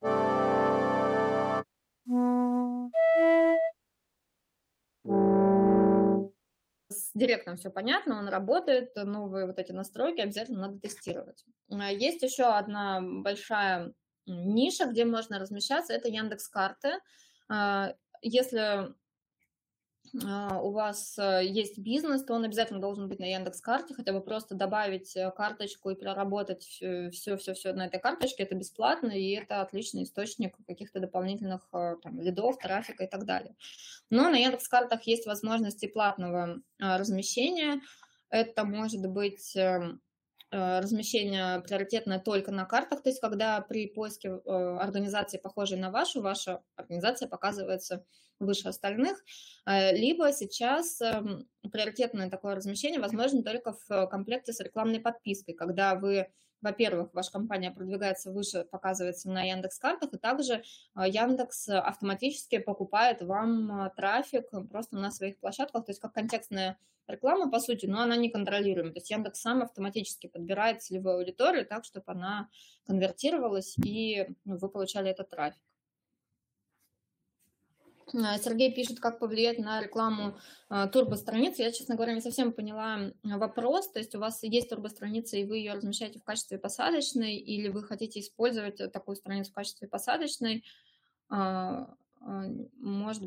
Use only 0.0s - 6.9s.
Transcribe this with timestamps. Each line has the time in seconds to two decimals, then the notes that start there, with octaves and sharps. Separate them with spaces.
0.04 G2 C3 A3 C4 A4 D5
2.07 B3
2.94 E5
3.16 E4
5.07 A2 G3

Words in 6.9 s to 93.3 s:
с директом все понятно, он работает, новые вот эти настройки обязательно надо тестировать. А есть еще одна большая ниша, где можно размещаться, это Яндекс карты. Если у вас э, есть бизнес, то он обязательно должен быть на Яндекс карте, хотя бы просто добавить э, карточку и проработать все-все-все на этой карточке, это бесплатно, и это отличный источник каких-то дополнительных э, там, лидов, трафика и так далее. Но на Яндекс картах есть возможности платного размещения, это может быть эм, размещение приоритетное только на картах, то есть когда при поиске э, организации, похожей на вашу, ваша организация показывается выше остальных, э, либо сейчас эм, приоритетное такое размещение возможно только в комплекте с рекламной подпиской, когда вы во-первых, ваша компания продвигается выше, показывается на Яндекс картах, и также Яндекс автоматически покупает вам трафик просто на своих площадках, то есть как контекстная реклама, по сути, но она не контролируема. То есть Яндекс сам автоматически подбирает целевую аудиторию так, чтобы она конвертировалась, и ну, вы получали этот трафик. А, Сергей пишет, как повлиять на рекламу а, турбостраницы. Я, честно говоря, не совсем поняла вопрос. То есть у вас есть турбостраница, и вы ее размещаете в качестве посадочной, или вы хотите использовать такую страницу в качестве посадочной? Может